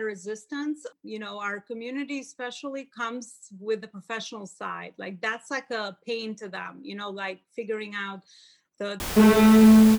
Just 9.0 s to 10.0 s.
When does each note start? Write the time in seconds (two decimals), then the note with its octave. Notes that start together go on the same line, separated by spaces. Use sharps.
9.19 A3